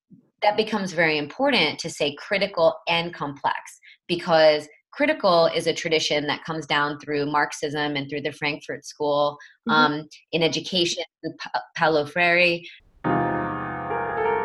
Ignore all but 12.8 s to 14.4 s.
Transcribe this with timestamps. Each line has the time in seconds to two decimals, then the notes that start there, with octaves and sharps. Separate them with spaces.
13.04 E2 C3 F3 G#3 D#4 F4
13.90 G#4 A#4
14.08 G#4
14.17 A4
14.25 A#4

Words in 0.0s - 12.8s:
that becomes very important to say critical and complex because critical is a tradition that comes down through Marxism and through the Frankfurt School mm-hmm. um, in education, pa- Paulo Freire,